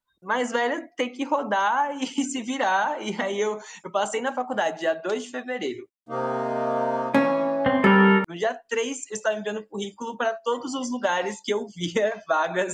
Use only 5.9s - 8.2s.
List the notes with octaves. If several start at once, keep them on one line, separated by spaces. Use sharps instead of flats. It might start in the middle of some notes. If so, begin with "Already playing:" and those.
C3 A#3 D#4
E3 C#4
C4
G3 A4 A#4